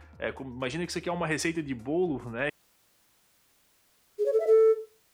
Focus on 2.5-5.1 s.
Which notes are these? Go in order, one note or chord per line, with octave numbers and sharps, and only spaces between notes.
G#4
C#5
A4
E5
A4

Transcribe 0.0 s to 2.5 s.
é, imagina que isso aqui é uma receita de bolo, né?